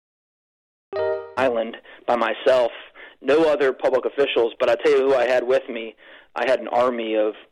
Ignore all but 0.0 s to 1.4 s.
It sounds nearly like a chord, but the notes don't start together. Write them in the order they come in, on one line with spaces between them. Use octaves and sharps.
G4 D#5 A#4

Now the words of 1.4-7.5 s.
island by myself, no other public officials. But I tell you who I had with me. I had an army of